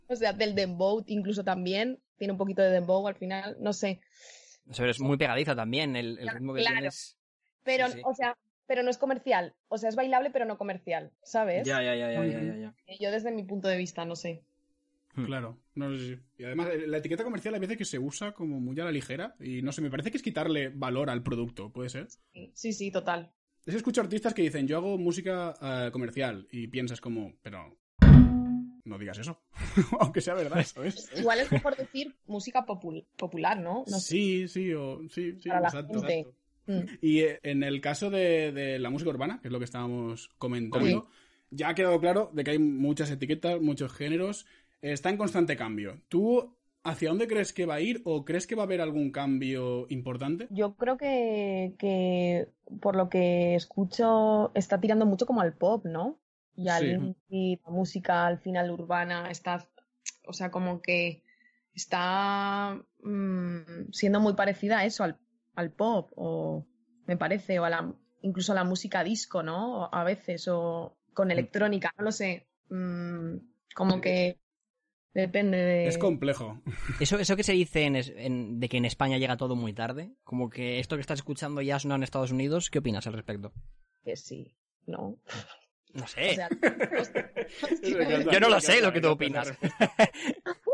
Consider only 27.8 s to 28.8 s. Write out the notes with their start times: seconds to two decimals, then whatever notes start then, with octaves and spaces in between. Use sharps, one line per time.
28.02 D#3
28.07 D3
28.13 B3